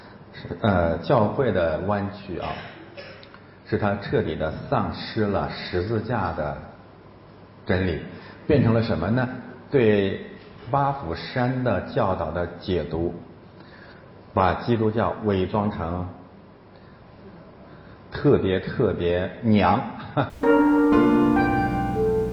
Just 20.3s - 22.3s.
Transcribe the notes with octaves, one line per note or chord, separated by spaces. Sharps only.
C#4 D4 A#4
C2 A3 A#3 F4 B4 C6
B1 F2 G#2 G5
A4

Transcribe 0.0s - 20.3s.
是呃教会的弯曲啊。是他彻底的丧失了十字架的真理，变成了什么呢？对八福山的教导的解读，把基督教伪装成特别特别娘，